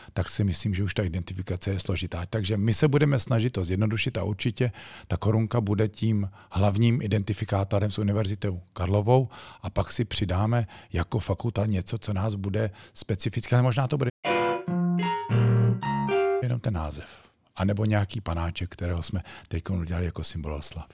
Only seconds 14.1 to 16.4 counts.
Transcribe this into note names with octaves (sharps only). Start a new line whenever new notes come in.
F4 F#4 B4 D5 F5
F3
G#4 A#5
A#2 F#3 G3 A#3
C#2 A#5
G4 F5